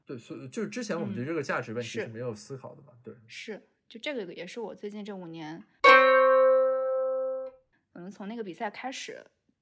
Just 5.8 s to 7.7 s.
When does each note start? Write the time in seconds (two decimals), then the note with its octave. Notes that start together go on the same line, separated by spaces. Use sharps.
5.84 C4 D4 C5 C#5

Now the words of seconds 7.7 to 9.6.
可能从那个比赛开始，